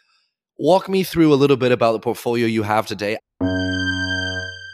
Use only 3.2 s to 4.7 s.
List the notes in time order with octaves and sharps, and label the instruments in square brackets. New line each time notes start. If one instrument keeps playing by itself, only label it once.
[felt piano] F#2 [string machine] G6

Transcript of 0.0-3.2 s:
walk me through a little bit about the portfolio you have today.